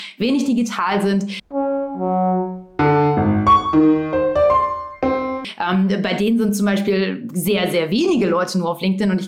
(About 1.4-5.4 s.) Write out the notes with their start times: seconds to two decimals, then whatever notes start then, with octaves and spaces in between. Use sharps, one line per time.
1.53 C#4
1.97 F#3
2.79 D3
3.17 G#1
3.47 C#6
3.73 D#3
4.13 C5
4.35 D5
4.50 C6
5.03 C4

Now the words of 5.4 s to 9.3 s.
Ähm, bei denen sind zum Beispiel sehr, sehr wenige Leute nur auf LinkedIn und ich